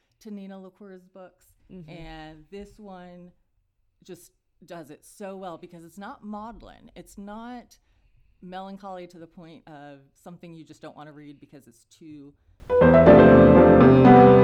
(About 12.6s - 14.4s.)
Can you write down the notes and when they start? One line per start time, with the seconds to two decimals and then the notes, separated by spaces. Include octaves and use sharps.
12.70 B4
12.81 E2 C5
12.94 E5
13.06 C3 F3 A3 D4 D5
13.19 C5
13.31 E2
13.55 C3 F3 A3 D4
13.81 C3
14.05 G3 B3